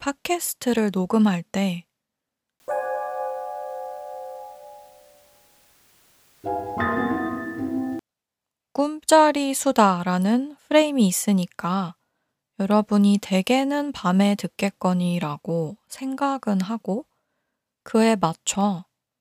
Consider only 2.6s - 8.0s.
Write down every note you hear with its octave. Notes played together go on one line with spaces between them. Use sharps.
C5 D5 F#5 G#5
G4 B4 F5 G#5
A#3 C6 D#6 A6
B3
E4
C4 E4